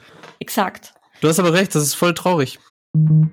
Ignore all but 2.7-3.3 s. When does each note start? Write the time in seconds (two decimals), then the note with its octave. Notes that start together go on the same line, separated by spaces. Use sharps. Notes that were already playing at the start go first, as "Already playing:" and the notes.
2.95 D#3
3.10 D#3